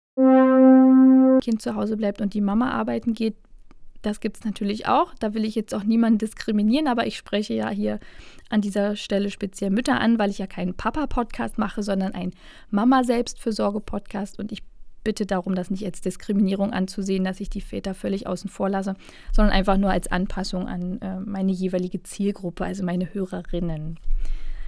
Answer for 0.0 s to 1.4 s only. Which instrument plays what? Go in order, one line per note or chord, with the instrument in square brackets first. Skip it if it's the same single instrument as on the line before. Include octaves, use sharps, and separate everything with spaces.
[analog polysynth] C4